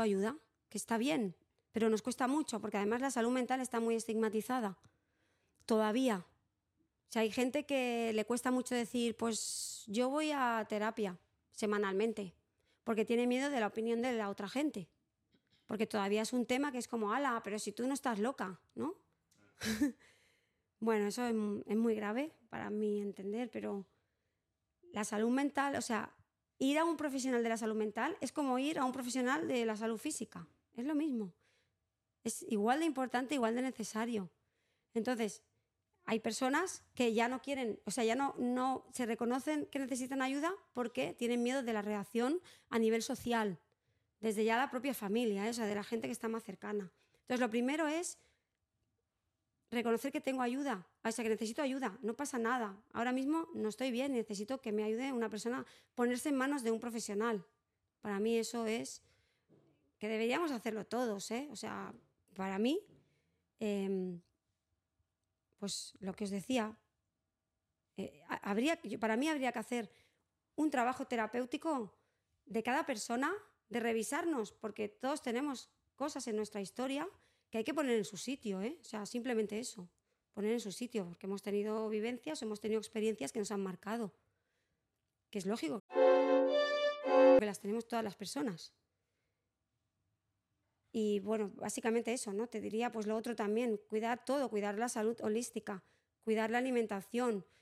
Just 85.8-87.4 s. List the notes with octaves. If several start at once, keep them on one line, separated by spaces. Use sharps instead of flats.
C#4 F#4 A4 C5
D5
C#4 F#4 A4 C5